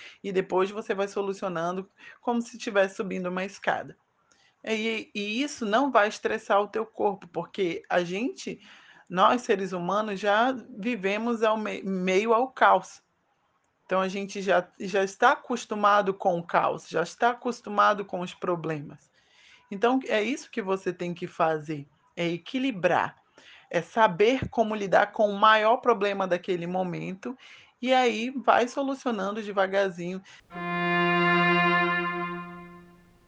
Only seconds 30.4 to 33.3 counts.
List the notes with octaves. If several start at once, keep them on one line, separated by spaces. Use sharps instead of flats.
F3 F4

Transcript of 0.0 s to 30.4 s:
E depois você vai solucionando como se estivesse subindo uma escada. E e isso não vai estressar o teu corpo, porque a gente nós seres humanos já vivemos ao me meio ao caos. Então a gente já já está acostumado com o caos, já está acostumado com os problemas. Então é isso que você tem que fazer, é equilibrar, é saber como lidar com o maior problema daquele momento, e aí vai solucionando devagarzinho,